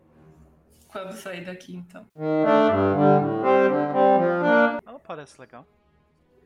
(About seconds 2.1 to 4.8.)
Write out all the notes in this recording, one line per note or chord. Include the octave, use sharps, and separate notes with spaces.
D#3
A3 D4
G2
D3 G3
A2
G3 C4 G4 C5
D3
G3 C4
F3
A#3 D4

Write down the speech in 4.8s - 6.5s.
Ela parece legal.